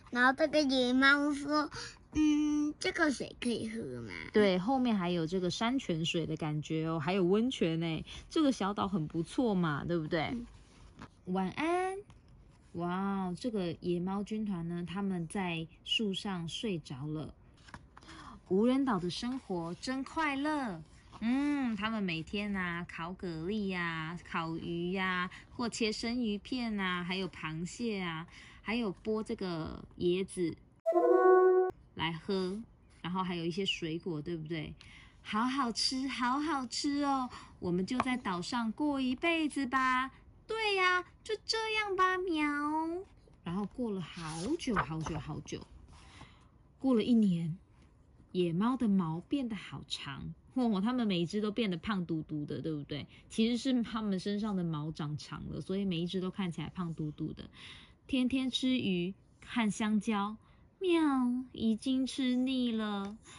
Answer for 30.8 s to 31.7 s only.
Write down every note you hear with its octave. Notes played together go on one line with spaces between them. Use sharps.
E5
F4
B4
F#4